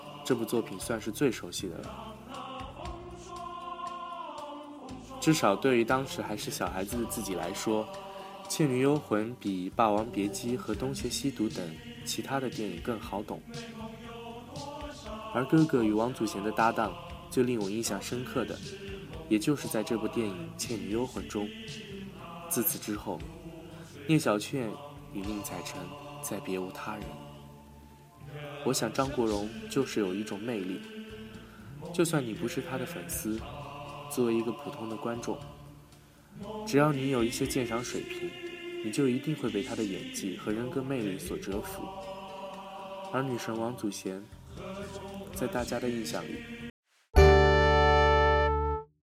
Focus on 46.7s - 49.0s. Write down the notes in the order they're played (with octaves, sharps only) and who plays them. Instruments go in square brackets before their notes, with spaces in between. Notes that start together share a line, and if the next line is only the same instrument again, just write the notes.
[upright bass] D2 [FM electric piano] G4 F#5 [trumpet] A4 [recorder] D5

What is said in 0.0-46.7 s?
这部作品算是最熟悉的了。至少对于当时还是小孩子的自己来说，《倩女幽魂》比《霸王别姬》和《东邪西毒》等其他的电影更好懂。而哥哥与王祖贤的搭档，最令我印象深刻的，也就是在这部电影《倩女幽魂》中。自此之后，聂小倩与宁采臣再别无他人。我想张国荣就是有一种魅力，就算你不是他的粉丝，作为一个普通的观众，只要你有一些鉴赏水平，你就一定会被他的演技和人格魅力所折服。而女神王祖贤。在大家的印象里，